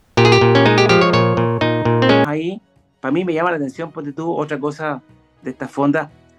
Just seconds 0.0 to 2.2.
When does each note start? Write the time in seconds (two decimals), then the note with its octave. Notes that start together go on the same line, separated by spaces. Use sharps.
0.17 A#2 G4
0.25 G#4
0.32 G4
0.41 A#2
0.55 C#4
0.66 G#3 D#4
0.78 G4
0.89 F3 G4
1.01 C#5
1.13 A#2 C#5
1.37 A#2
1.61 A#2 D#4
1.85 A#2
2.02 C4
2.09 G#3 C#4